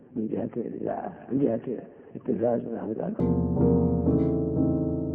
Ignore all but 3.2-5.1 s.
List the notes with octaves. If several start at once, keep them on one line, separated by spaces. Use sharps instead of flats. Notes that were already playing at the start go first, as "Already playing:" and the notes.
Already playing: E2 C3 F3 A#3
E2 C3 F3 A#3
C#3 E3 A3 C4 D#4
C#3 E3 A3 C4 D#4